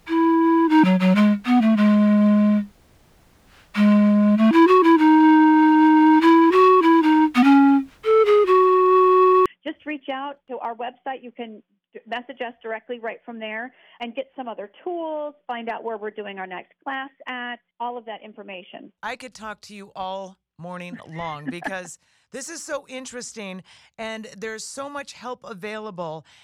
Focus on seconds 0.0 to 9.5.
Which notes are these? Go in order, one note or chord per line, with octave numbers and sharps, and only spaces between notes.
E4
D#4
F#3
F#3
G#3
B3
A3
G#3
G#3
A3
E4
F#4
E4
D#4
E4
F#4
E4
D#4
B3
C#4
A4
G#4
F#4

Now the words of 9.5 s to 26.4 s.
just reach out to our website. You can message us directly right from there and get some other tools, find out where we're doing our next class at, all of that information. I could talk to you all morning long because this is so interesting and there's so much help available.